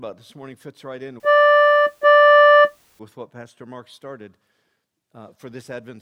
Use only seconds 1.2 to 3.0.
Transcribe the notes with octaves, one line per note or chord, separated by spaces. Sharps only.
D5
D5